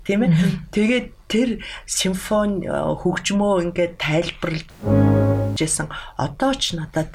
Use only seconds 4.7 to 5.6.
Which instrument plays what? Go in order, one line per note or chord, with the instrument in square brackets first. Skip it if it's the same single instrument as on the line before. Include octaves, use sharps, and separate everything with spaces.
[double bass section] G#1 G#2 D#3 G#3 C#4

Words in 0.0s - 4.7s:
тийм ээ. Тэгээд тэр симфони хөгжмөө ингээд тайлбарлаж